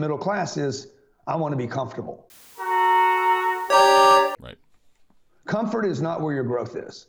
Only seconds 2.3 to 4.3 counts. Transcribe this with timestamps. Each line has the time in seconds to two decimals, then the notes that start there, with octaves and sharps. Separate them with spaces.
2.58 F#4 A4 A#5
3.70 D4 G4 C#5 D5 A#5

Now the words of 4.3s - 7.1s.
Right. Comfort is not where your growth is.